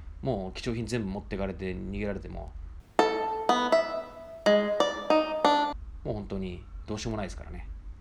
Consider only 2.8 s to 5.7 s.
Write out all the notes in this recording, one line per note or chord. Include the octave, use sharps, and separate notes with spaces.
A4
B3
E5
G#3
D5
D#4
D4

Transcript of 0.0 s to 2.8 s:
もう貴重品全部持ってかれて逃げられても